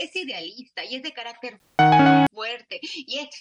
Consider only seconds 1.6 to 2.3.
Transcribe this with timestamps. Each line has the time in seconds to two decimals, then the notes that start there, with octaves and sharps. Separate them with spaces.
1.79 D#3 F#5
1.92 G#5
1.99 C#4
2.06 F#5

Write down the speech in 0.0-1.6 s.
es idealista y es de carácter